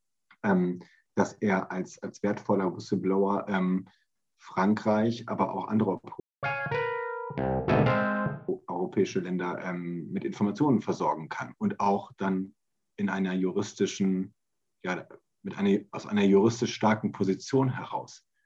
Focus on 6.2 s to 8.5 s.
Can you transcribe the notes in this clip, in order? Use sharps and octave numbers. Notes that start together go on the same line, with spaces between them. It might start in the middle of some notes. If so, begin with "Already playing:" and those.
C#5 F5 G#5
A#4 B4
C2
G#1 D2 B2 A4 E5 G#5
G#3 C4 C5 E5 F5 A5